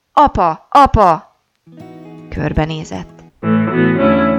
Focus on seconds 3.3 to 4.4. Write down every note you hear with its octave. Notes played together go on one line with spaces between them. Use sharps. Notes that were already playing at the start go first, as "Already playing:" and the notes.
A2 E3 A3
A2 E3 B3 F#4
E2 D3 A3 C#4 E4